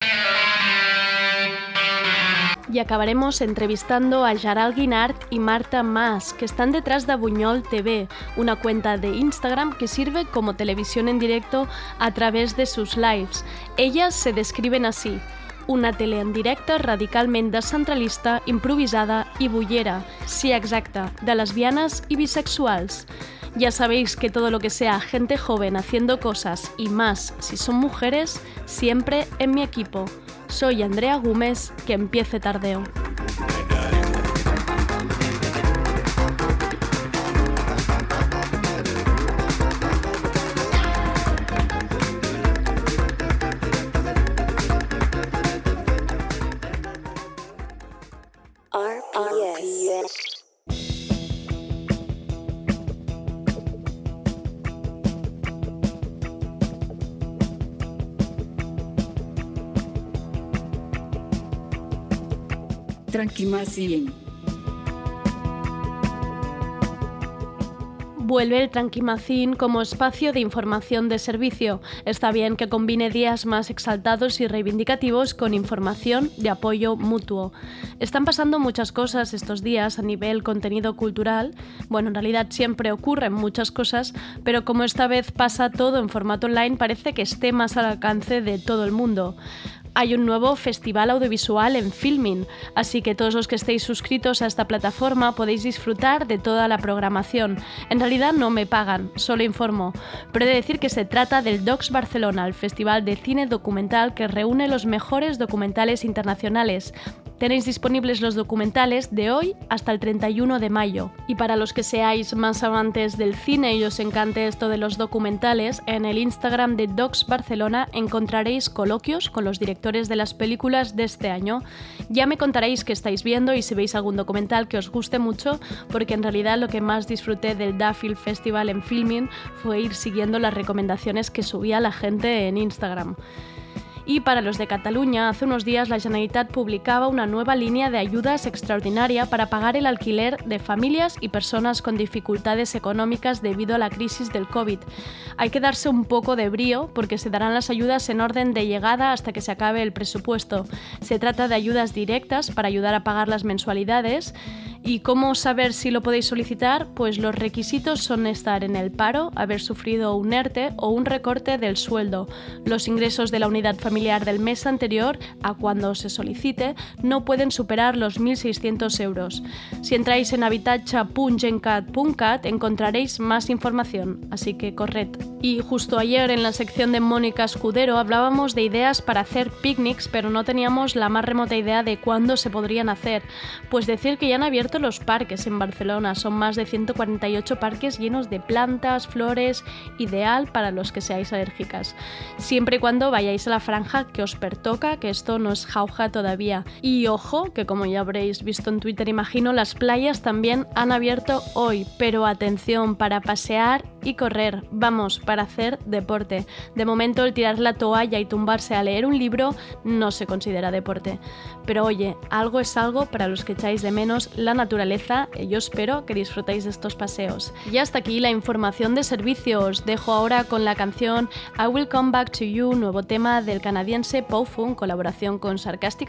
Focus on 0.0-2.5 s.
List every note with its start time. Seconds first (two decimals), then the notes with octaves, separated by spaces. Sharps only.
0.02 A3
0.13 G#3
0.24 G3
0.35 G#3
0.61 G3
1.76 G3
2.05 F#3
2.14 G3
2.22 F#3
2.35 F3